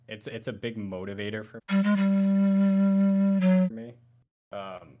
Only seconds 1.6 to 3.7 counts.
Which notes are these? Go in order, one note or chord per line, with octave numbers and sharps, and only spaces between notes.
G3
G#3
G3
F#3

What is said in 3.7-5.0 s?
me um